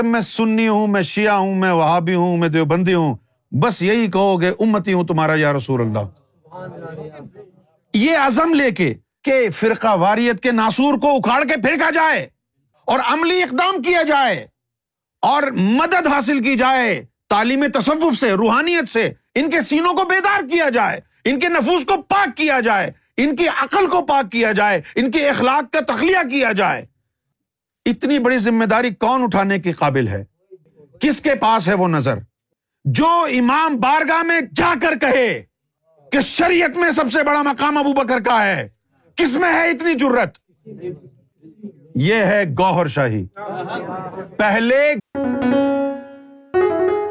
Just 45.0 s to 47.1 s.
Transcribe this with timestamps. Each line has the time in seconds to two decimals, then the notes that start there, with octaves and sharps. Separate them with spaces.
45.15 C#4
45.24 B3
45.33 C#4
45.42 B3
45.51 C#4
46.54 F#4
46.61 G#4
46.70 E4
46.79 F#4
46.88 G#4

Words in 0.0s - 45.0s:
میں سنی ہوں، میں شیعہ ہوں، میں وہابی ہوں، میں دیوبندی ہوں۔ بس یہی کہو گے، امتی ہوں تمہارا یا رسول اللہ۔ یہ عزم لے کے کہ فرقہ واریت کے ناسور کو اکھاڑ کے پھینکا جائے اور عملی اقدام کیا جائے اور مدد حاصل کی جائے، تعلیم تصوف سے، روحانیت سے، ان کے سینوں کو بیدار کیا جائے، ان کے نفوس کو پاک کیا جائے، ان کی عقل کو پاک کیا جائے، ان کے اخلاق کا تخلیہ کیا جائے۔ اتنی بڑی ذمہ داری کون اٹھانے کی قابل ہے؟ کس کے پاس ہے وہ نظر؟ جو امام بارگاہ میں جا کر کہے کہ شریعت میں سب سے بڑا مقام ابو بکر کا ہے، کس میں ہے اتنی جرت یہ ہے گوہر شاہی۔ پہلے